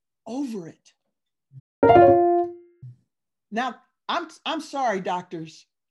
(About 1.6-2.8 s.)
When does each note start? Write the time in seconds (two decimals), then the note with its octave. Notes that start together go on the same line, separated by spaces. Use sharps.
1.83 A#4
1.89 F5
1.95 F4
2.02 C#5
2.08 F4